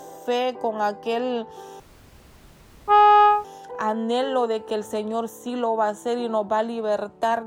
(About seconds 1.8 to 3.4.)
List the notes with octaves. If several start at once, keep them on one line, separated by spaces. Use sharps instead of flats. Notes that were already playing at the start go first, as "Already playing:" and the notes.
G#4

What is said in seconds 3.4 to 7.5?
anhelo de que el Señor sí lo va a hacer y nos va a libertar